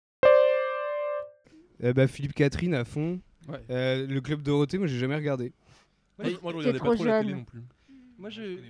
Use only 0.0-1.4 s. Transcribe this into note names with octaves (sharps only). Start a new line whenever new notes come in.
C5 D5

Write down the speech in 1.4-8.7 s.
Euh, bah, Philippe Catherine à fond. Ouais. Euh, le club Dorothée, moi j'ai jamais regardé. Ouais, moi, moi, je je regardais pas trop la télé jeune. non plus. Moi je.